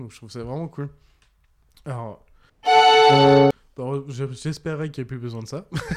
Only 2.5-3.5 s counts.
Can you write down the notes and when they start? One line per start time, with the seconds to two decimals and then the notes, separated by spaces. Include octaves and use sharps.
2.66 A4 F#5
3.10 C#3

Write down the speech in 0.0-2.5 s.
Donc je trouve ça vraiment cool. Alors,